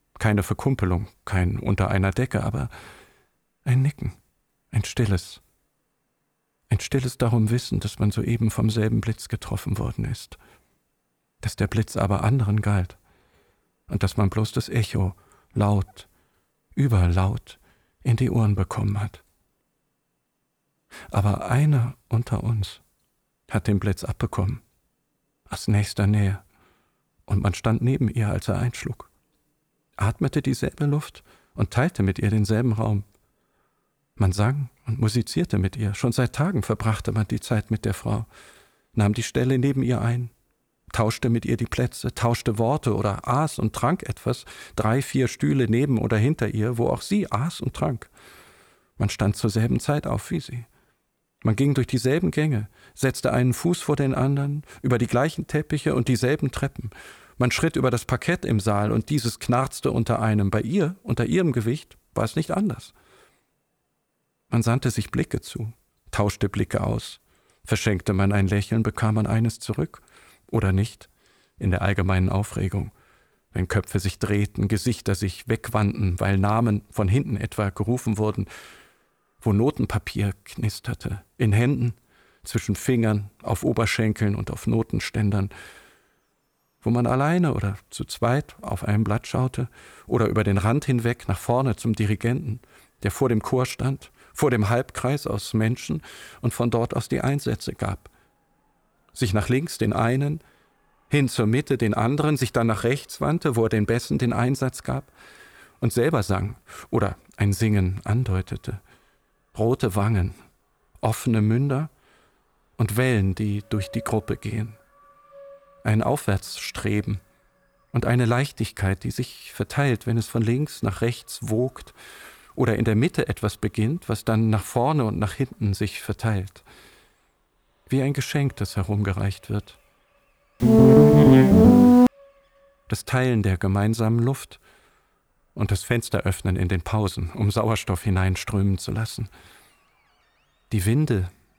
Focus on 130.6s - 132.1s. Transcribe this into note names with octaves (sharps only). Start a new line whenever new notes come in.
B2 A3
C3
D3
D3
C3
G3
F#2 A3
G2 B3